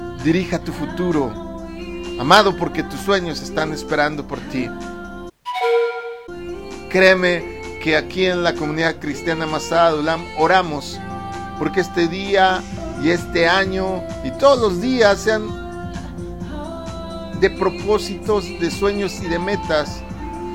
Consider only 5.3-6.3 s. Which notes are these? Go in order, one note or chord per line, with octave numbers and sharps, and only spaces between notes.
B5
F#5
A#4